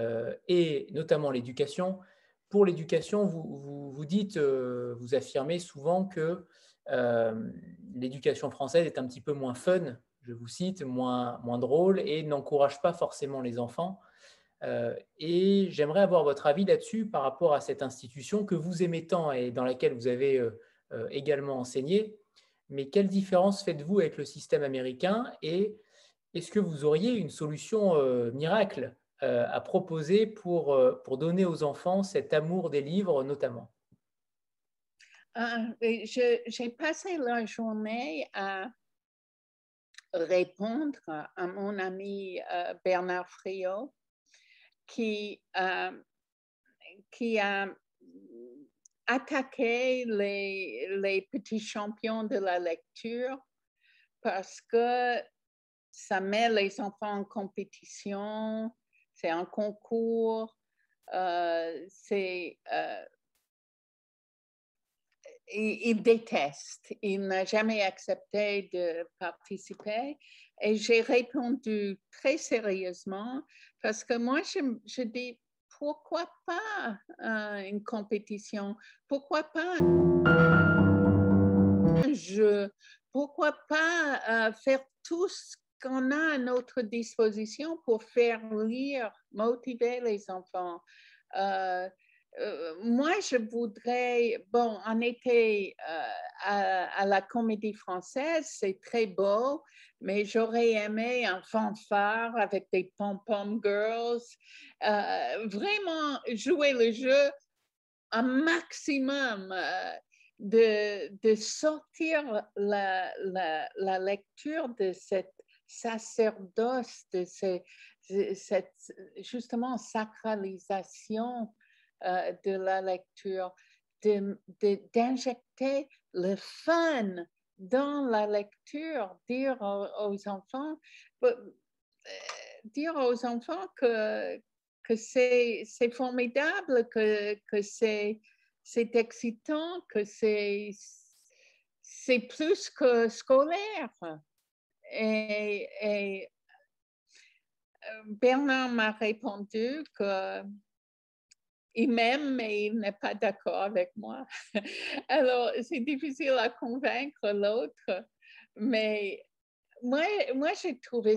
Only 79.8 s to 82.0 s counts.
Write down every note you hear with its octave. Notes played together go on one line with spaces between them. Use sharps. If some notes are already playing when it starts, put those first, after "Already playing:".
Already playing: F2 E3
F2
E3 F6
E6
G2 F6
G2
G2
G2
G2
E3